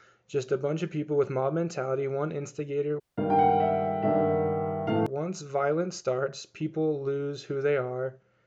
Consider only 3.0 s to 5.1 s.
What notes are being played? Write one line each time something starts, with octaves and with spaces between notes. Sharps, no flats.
G2 D#3 G3 A#3 F5
G5
F#5
E5
G2 D#3 G3 A#3 E5
A2 E3 A3 F5